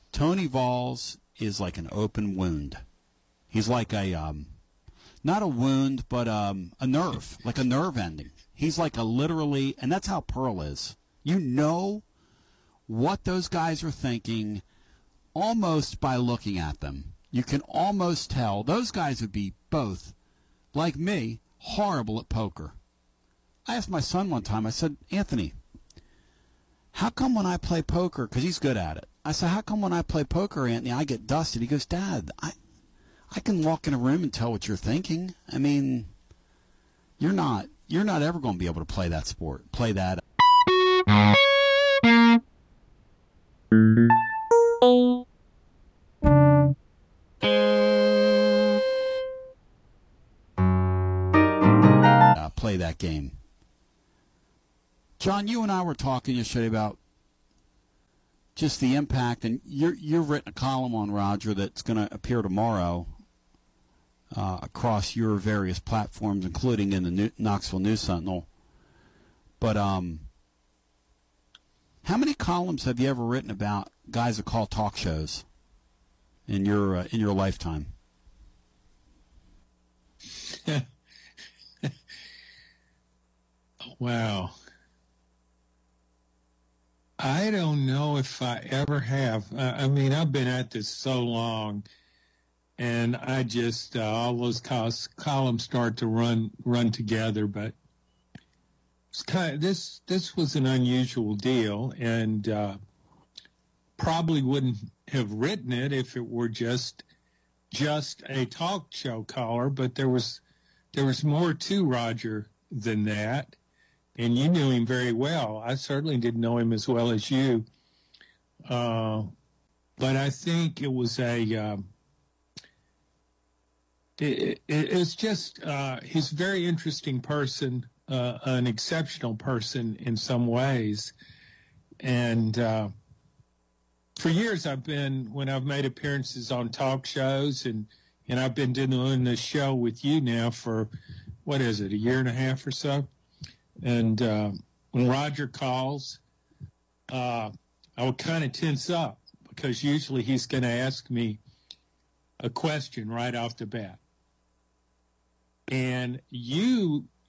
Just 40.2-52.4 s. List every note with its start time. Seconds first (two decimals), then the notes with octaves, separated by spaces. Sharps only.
40.40 B5
40.68 F#4
41.08 G#2
41.34 C#5
42.04 A#3
43.72 A2
43.97 A#2
44.10 A5
44.51 A#4
44.82 B3
46.24 F2 C#3 D4
47.44 G#3 C5
50.58 F#2
51.33 D#4 G4 A#4 D5 D#5
51.61 A2 G3 A#3 C4 D4
51.82 C3 G3 G#4 A#4 D#5
52.02 F5 G5 A#5 F#6
52.21 A5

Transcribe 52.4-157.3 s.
uh, play that game. John, you and I were talking yesterday about just the impact, and you're, you've written a column on Roger that's going to appear tomorrow uh, across your various platforms, including in the New- Knoxville News Sentinel. But um, how many columns have you ever written about guys that call talk shows in your uh, in your lifetime? Wow. I don't know if I ever have. I mean, I've been at this so long, and I just uh, all those col- columns start to run run together. But kind of, this this was an unusual deal, and uh, probably wouldn't have written it if it were just just a talk show caller. But there was there was more to Roger than that, and you knew him very well. I certainly didn't know him as well as you, uh, but I think it was a. Um, it, it, it's just uh, he's a very interesting person, uh, an exceptional person in some ways, and uh, for years I've been when I've made appearances on talk shows and and I've been doing this show with you now for what is it a year and a half or so, and uh, when Roger calls, uh, I would kind of tense up because usually he's going to ask me a question right off the bat. And you